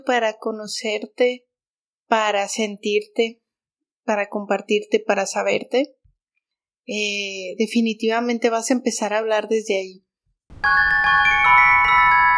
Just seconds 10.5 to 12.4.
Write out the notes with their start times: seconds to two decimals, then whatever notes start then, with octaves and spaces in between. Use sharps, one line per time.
10.64 G#5 C#6 F#6 G#6
10.77 A6
10.91 A6
11.04 G#5 C#6 F#6 G#6
11.18 A6
11.25 D7
11.31 C#7
11.44 B5 E6 C#7
11.58 B6
11.71 C#7
11.84 B5 E6 B6
11.98 A6
12.11 G#6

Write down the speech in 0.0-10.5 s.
para conocerte, para sentirte, para compartirte, para saberte, eh, definitivamente vas a empezar a hablar desde ahí.